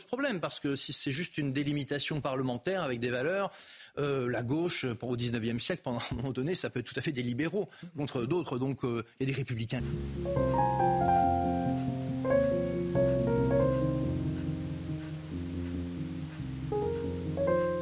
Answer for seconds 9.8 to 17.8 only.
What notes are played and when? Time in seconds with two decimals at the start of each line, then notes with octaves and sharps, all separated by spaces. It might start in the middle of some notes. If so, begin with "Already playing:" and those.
Already playing: C#2 A#2
9.93 C#2
10.15 F3
10.25 C#5
10.36 C2 C5
10.54 A#5
10.58 C2 G#5
10.79 F3 G5
11.00 F2 F5
11.08 G5
11.16 F5
11.22 F2
11.43 F2
11.66 C3
11.88 C3
12.09 C3
12.25 C5
12.30 D#2 C#5
12.51 F3
12.73 F3
12.95 C2 C#5
13.17 A#2
13.27 A#4
13.37 C2
13.51 C#5
13.59 D#3 C5
13.81 D#3
14.03 F2
14.24 D#3
14.46 D#3
14.66 D#3
14.88 D#3
15.10 D#3
15.31 F2
15.53 F2
15.74 F2
15.96 D#3
16.18 D#3
16.39 C2
16.61 D#3
16.72 G#4
16.82 F2 A#4
17.04 F2
17.25 D#3
17.37 C#5
17.46 F3 C5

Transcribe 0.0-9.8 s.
problème parce que si c'est juste une délimitation parlementaire avec des valeurs, euh, la gauche, au XIXe siècle, pendant un moment donné, ça peut être tout à fait des libéraux contre d'autres. Donc, euh, il y a des républicains